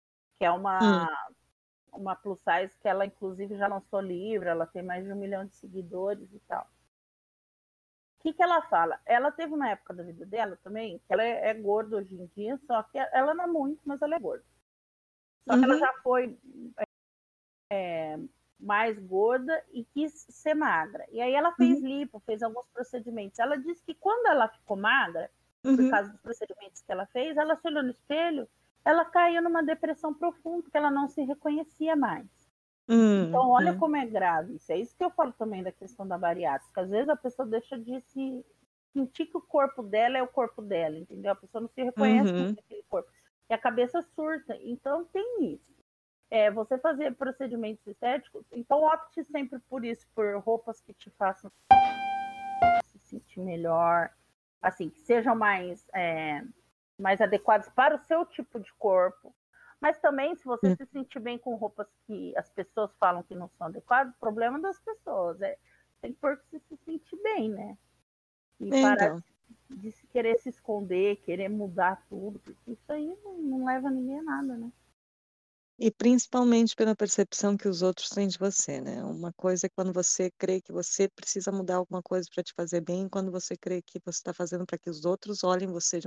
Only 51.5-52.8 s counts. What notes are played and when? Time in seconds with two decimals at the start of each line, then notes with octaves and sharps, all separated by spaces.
51.71 G5
52.62 F5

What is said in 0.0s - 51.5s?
que é uma, hum. Uma plus size que ela, inclusive, já lançou livro, ela tem mais de um milhão de seguidores e tal que, que ela fala? Ela teve uma época da vida dela também, que ela é, é gorda hoje em dia, só que ela não é muito, mas ela é gorda. Só uhum. que ela uhum. já foi é, mais gorda e quis ser magra. E aí ela fez uhum. lipo, fez alguns procedimentos. Ela disse que quando ela ficou magra, uhum. por causa dos procedimentos que ela fez, ela se olhou no espelho, ela caiu numa depressão profunda, porque ela não se reconhecia mais. Hum, então, olha hum. como é grave isso. É isso que eu falo também da questão da bariátrica. Às vezes a pessoa deixa de se sentir que o corpo dela é o corpo dela, entendeu? A pessoa não se reconhece uhum. naquele corpo. E a cabeça surta. Então, tem isso. É, você fazer procedimentos estéticos, então opte sempre por isso, por roupas que te façam